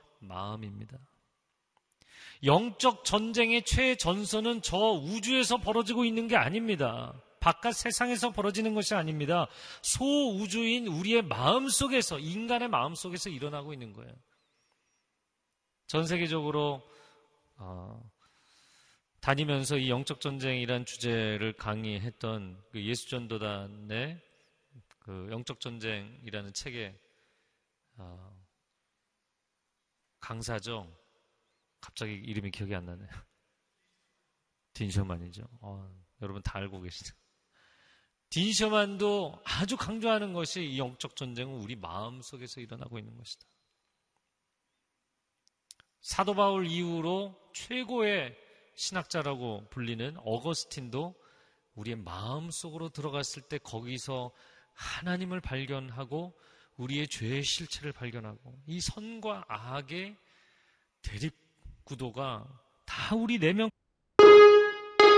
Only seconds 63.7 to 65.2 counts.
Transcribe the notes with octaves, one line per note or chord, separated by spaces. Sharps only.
G#4
G#4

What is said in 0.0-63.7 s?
마음입니다. 영적 전쟁의 최전선은 저 우주에서 벌어지고 있는 게 아닙니다. 바깥 세상에서 벌어지는 것이 아닙니다. 소우주인 우리의 마음 속에서, 인간의 마음 속에서 일어나고 있는 거예요. 전 세계적으로, 어, 다니면서 이 영적 전쟁이란 주제를 강의했던 그 예수전도단의 그그 영적 전쟁이라는 책에 어, 강사죠. 갑자기 이름이 기억이 안 나네요. 딘셔만이죠. 어, 여러분 다 알고 계시죠. 딘셔만도 아주 강조하는 것이 이 영적 전쟁은 우리 마음 속에서 일어나고 있는 것이다. 사도 바울 이후로 최고의 신학자라고 불리는 어거스틴도 우리의 마음 속으로 들어갔을 때 거기서 하나님을 발견하고 우리의 죄의 실체를 발견하고 이 선과 악의 대립 구도가 다 우리 내면